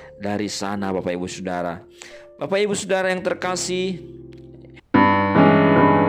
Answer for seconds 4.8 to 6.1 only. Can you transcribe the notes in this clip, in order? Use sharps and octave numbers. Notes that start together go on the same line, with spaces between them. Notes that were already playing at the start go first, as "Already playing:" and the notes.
G2
E3 G#3 C#4
G2